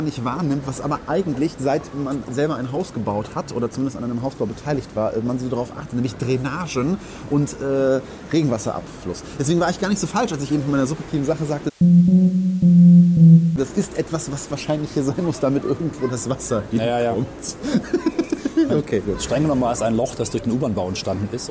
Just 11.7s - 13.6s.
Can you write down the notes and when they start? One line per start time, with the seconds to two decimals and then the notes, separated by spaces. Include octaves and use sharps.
11.81 F3
12.08 F#3
12.62 F3
13.17 E3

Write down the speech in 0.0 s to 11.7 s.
nicht wahrnimmt, was aber eigentlich, seit man selber ein Haus gebaut hat oder zumindest an einem Hausbau beteiligt war, äh, man so darauf achtet, nämlich Drainagen und äh, Regenwasserabfluss. Deswegen war ich gar nicht so falsch, als ich eben von meiner subjektiven Sache sagte,